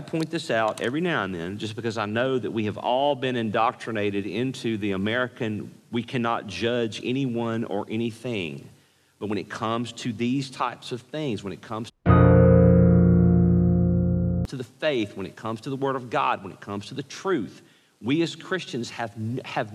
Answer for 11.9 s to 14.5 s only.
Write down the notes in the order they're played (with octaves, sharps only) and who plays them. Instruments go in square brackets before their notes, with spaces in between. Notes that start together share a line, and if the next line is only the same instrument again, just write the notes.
[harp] A#1 F2 B2 D#6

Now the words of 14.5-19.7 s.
to the faith, when it comes to the Word of God, when it comes to the truth, we as Christians have, have